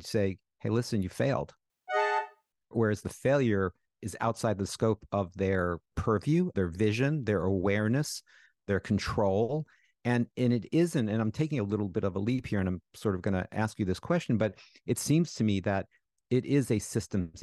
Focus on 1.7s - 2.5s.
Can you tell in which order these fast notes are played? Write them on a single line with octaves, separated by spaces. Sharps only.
F#5 D#5 G#4 A5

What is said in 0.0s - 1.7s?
say, hey, listen, you failed.